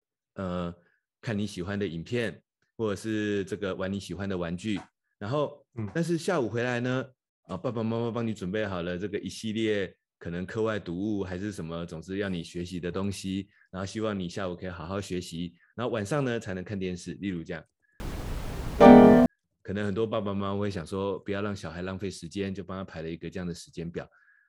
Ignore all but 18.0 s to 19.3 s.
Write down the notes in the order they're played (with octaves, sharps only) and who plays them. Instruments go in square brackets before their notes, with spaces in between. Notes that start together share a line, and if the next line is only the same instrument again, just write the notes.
[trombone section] A#1 G#3 [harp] E3 F3 B3 [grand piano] A#4 D5 G5